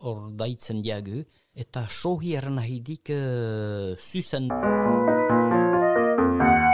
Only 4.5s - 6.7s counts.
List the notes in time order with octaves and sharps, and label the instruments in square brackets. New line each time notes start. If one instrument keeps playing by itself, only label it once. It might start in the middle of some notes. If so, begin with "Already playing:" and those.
Already playing: [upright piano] B1
[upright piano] G#3 [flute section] B4
[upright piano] A#2
D#4
A#2
[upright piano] F3 [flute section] C#5
[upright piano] F4
[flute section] D#5
[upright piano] A#3
F2
[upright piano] D#2 [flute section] F#5